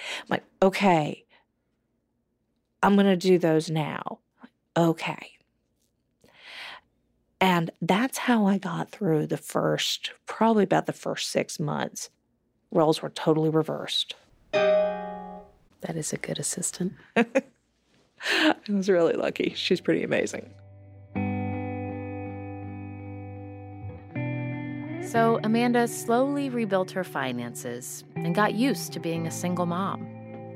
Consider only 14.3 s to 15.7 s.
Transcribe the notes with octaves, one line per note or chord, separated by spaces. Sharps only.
F#3 G4 G#4 D#5